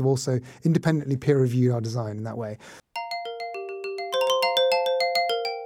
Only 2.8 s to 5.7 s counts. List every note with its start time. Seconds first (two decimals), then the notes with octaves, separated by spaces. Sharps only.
2.96 F5 A#5
3.11 F5
3.25 A#4
3.40 F5
3.54 G4
3.69 G4
3.84 G4
3.98 F5
4.13 C5 C6
4.21 A#5
4.27 C5 C6
4.42 F5 A#5
4.57 C5
4.72 F5 A5
4.86 C5
5.00 F5
5.15 F5
5.29 A#4
5.45 G5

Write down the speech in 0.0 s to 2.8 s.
have also independently peer reviewed our design in that way.